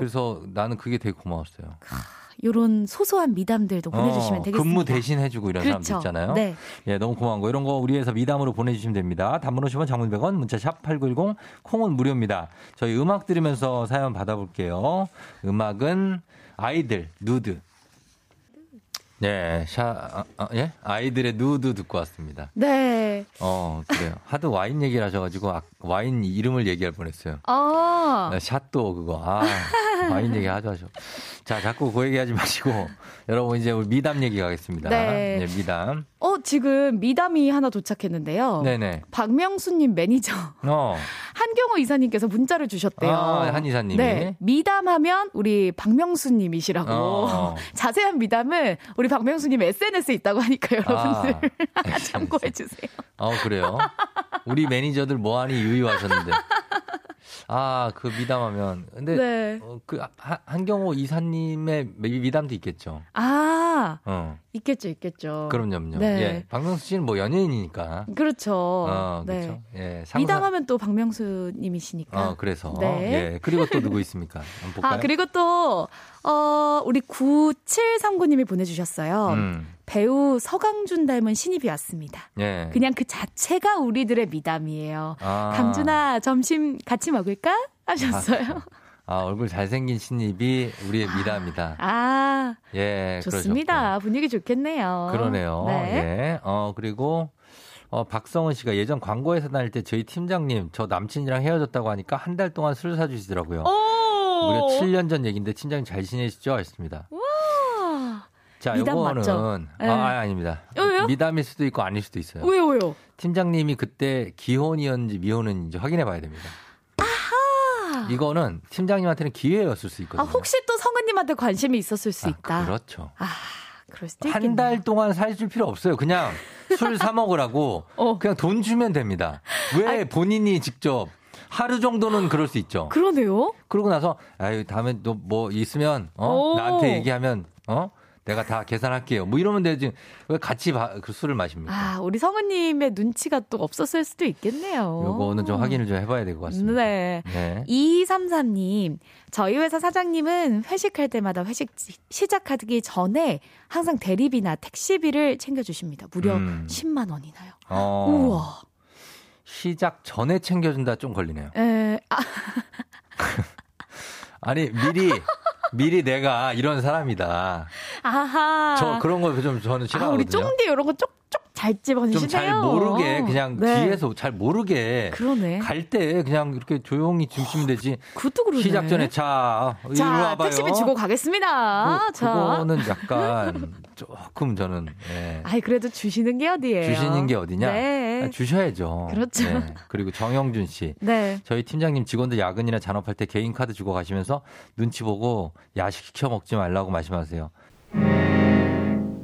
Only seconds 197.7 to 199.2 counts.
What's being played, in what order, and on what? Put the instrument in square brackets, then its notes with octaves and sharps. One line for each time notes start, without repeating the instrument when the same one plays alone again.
[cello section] F#2 C3 D#3 F#3 G#3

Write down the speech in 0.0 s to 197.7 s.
그래서 나는 그게 되게 고마웠어요. 요런 소소한 미담들도 보내주시면 어, 되겠습니다. 근무 대신 해주고 이런 그렇죠. 사람들 있잖아요. 네. 예, 너무 고마운 거. 이런 거 우리 회사 미담으로 보내주시면 됩니다. 단문 50원, 장문 100원, 문자 샵 8910, 콩은 무료입니다. 저희 음악 들으면서 사연 받아볼게요. 음악은 아이들, 누드. 예, 샤, 아, 아, 예? 아이들의 누드 듣고 왔습니다. 네. 어, 그래요. 하도 와인 얘기를 하셔가지고, 아, 와인 이름을 얘기할 뻔 했어요. 아. 네, 샷도 그거. 아, 와인 얘기 하죠, 하죠. 자, 자꾸 그 얘기 하지 마시고, 여러분 이제 우리 미담 얘기 가겠습니다. 네. 미담. 어, 지금 미담이 하나 도착했는데요. 네네. 박명수님 매니저. 어, 한경호 이사님께서 문자를 주셨대요. 아, 한 이사님이. 네. 미담하면 우리 박명수님이시라고. 어. 자세한 미담은 우리 박명수님 SNS에 있다고 하니까 여러분들 참고해 주세요. 어, 그래요? 우리 매니저들 뭐하니 유유하셨는데. 아, 그 미담하면. 근데, 네. 어, 그, 한- 한경호 이사님의 미- 미담도 있겠죠. 아, 어. 있겠죠, 있겠죠. 그럼요, 그럼요. 네. 예. 박명수 씨는 뭐 연예인이니까. 그렇죠. 어, 네. 그렇죠. 예. 상사- 미담하면 또 박명수님이시니까. 어, 그래서. 네. 예. 그리고 또 누구 있습니까? 아, 그리고 또, 어, 우리 9739님이 보내주셨어요. 음. 배우 서강준 닮은 신입이 왔습니다. 예. 그냥 그 자체가 우리들의 미담이에요. 아. 강준아, 점심 같이 먹을까? 하셨어요. 아, 얼굴 잘생긴 신입이 우리의 미담이다. 아, 예. 좋습니다. 분위기 좋겠네요. 그러네요. 네. 예. 어, 그리고, 어, 박성은 씨가 예전 광고회사 다닐 때 저희 팀장님 저 남친이랑 헤어졌다고 하니까 한 달 동안 술 사주시더라고요. 무려 7년 전 얘기인데 팀장님 잘 지내시죠? 하셨습니다. 와. 자, 미담 요거는 맞죠? 네. 아, 아닙니다. 왜요? 미담일 수도 있고 아닐 수도 있어요. 왜요, 왜요? 팀장님이 그때 기혼이었는지 미혼인지 확인해 봐야 됩니다. 아하. 이거는 팀장님한테는 기회였을 수 아, 있거든요. 혹시 또 성은님한테 관심이 있었을 수 있다. 그렇죠. 아, 그럴 수도 있겠네. 한달 동안 사줄 필요 없어요. 그냥 술 사 먹으라고 어. 그냥 돈 주면 됩니다. 왜 본인이 직접 하루 정도는 그럴 수 있죠. 그러네요. 그러고 나서 아유 다음에 또 뭐 있으면 어 오. 나한테 얘기하면 어 내가 다 계산할게요. 뭐 이러면 되지 왜 같이 바- 그 술을 마십니까? 아, 우리 성은님의 눈치가 또 없었을 수도 있겠네요. 요거는 좀 확인을 좀 해봐야 될 것 같습니다. 네. 네. 2233님, 저희 회사 사장님은 회식할 때마다 회식 시- 시작하기 전에 항상 대리비나 택시비를 챙겨주십니다. 무려 음. 10만 원이나요. 어, 우와. 시작 전에 챙겨준다 좀 걸리네요. 에, 아, 아니 미리 미리 내가 이런 사람이다. 아하. 저 그런 거 좀 저는 아, 싫어하거든요. 우리 쫑디 이런 거 쪽쪽 잘 집어내시네요. 좀 잘 모르게 그냥 네. 뒤에서 잘 모르게 그러네. 갈때 그냥 이렇게 조용히 주시면 되지. 그것도 그러네. 시작 전에 자 이리 자. 택시비 주고 가겠습니다. 그, 자. 그거는 약간 조금 저는 예. 아이, 그래도 주시는 게 어디예요? 주시는 게 어디냐? 네. 아, 주셔야죠. 그렇죠. 네. 그리고 정영준 씨. 네. 저희 팀장님 직원들 야근이나 잔업할 때 개인 카드 주고 가시면서 눈치 보고 야식 시켜 먹지 말라고 말씀하세요.